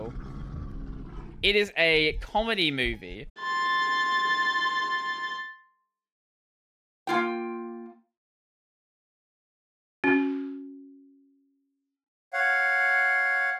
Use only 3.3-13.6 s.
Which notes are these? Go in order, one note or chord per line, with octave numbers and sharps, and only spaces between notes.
C6 A6
A#3 F4 G5
C#4 F#4
C#5 F5 F#5